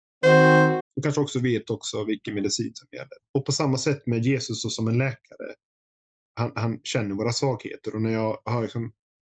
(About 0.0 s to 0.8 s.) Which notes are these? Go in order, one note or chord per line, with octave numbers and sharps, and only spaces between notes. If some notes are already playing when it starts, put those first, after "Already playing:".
D#3 C4 F#4 C5